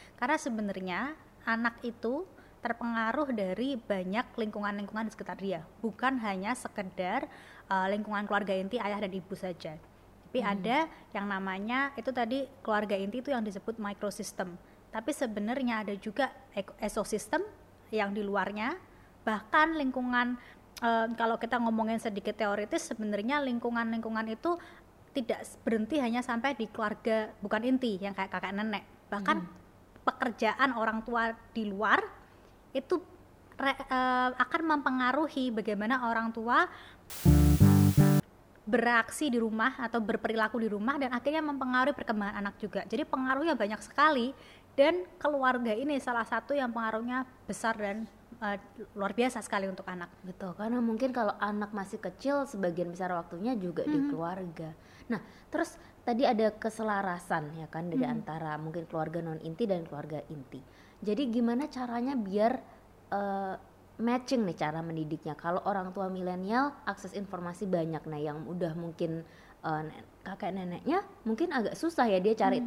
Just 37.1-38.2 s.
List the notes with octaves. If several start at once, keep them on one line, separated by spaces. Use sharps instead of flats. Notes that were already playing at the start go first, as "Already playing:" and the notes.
D2 D3 F3
G2 D3 G3
D3 G3